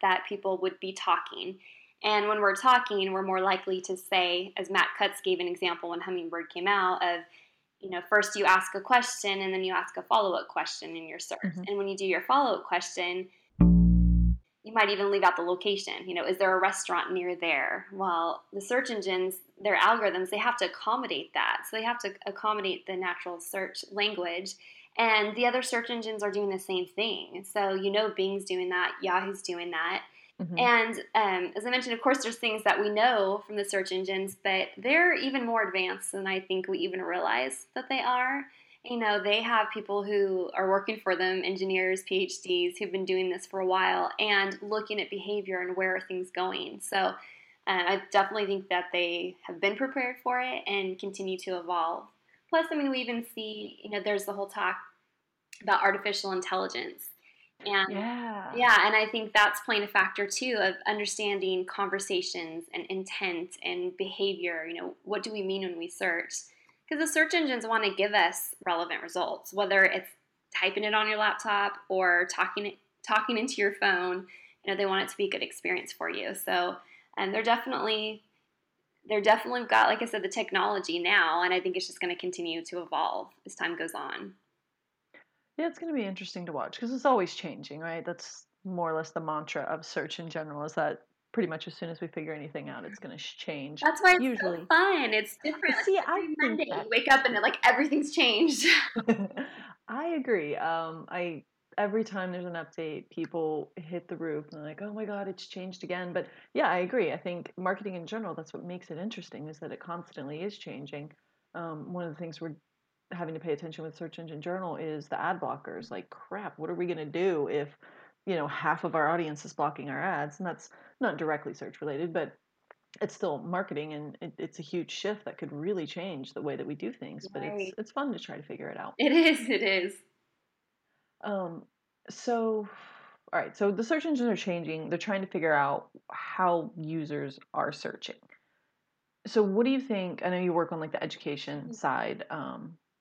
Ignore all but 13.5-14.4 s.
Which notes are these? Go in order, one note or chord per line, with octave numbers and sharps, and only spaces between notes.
A#1 F3 D4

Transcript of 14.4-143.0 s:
you might even leave out the location. You know, is there a restaurant near there? Well, the search engines, their algorithms, they have to accommodate that. So they have to accommodate the natural search language. And the other search engines are doing the same thing. So you know Bing's doing that, Yahoo's doing that. Mm-hmm. And um, as I mentioned, of course, there's things that we know from the search engines, but they're even more advanced than I think we even realize that they are. You know, they have people who are working for them, engineers, PhDs, who've been doing this for a while and looking at behavior and where are things going. So uh, I definitely think that they have been prepared for it and continue to evolve. Plus, I mean, we even see, you know, there's the whole talk about artificial intelligence And Yeah. yeah, and I think that's playing a factor too of understanding conversations and intent and behavior. You know, what do we mean when we search? Because the search engines want to give us relevant results, whether it's typing it on your laptop or talking talking into your phone. You know, they want it to be a good experience for you. So, and they're definitely they're definitely got, like I said, the technology now, and I think it's just going to continue to evolve as time goes on. Yeah, it's going to be interesting to watch because it's always changing, right? That's more or less the mantra of search in general is that pretty much as soon as we figure anything out, it's going to change. That's why it's Usually. so fun. It's different. See, Like, I Monday that- you wake up and like everything's changed. I agree. Um, I every time there's an update, people hit the roof and they're like, "Oh my god, it's changed again." But yeah, I agree. I think marketing in general, that's what makes it interesting, is that it constantly is changing. Um, one of the things we're having to pay attention with Search Engine Journal is the ad blockers. Like, crap, what are we going to do if you know half of our audience is blocking our ads? And that's not directly search related, but it's still marketing, and it, it's a huge shift that could really change the way that we do things. But Right. it's it's fun to try to figure it out. it is. It is. Um, so, all right. So the search engines are changing. They're trying to figure out how users are searching. So, what do you think? I know you work on like the education side um,